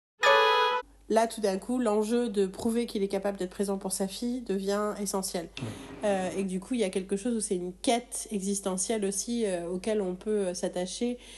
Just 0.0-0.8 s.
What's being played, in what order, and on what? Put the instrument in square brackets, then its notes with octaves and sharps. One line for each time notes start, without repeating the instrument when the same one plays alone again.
[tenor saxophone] G#4 [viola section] A4 B4 [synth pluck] C#5 D6 A6 [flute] B5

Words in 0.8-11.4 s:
là, tout d'un coup, l'enjeu de prouver qu'il est capable d'être présent pour sa fille devient essentiel. Euh, et que du coup, il y a quelque chose où c'est une quête existentielle aussi euh, auquel on peut euh, s'attacher